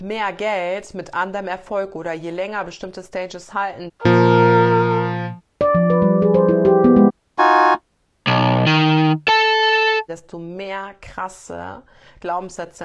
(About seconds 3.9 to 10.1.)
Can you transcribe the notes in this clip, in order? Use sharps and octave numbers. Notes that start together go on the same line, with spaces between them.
A#2 F3 A#4
D5
F3
B4
G3
G#4
C5
E4
G4
B3
G#3
D#4 F4 F#4 G#5
B1
D#3
A4 A5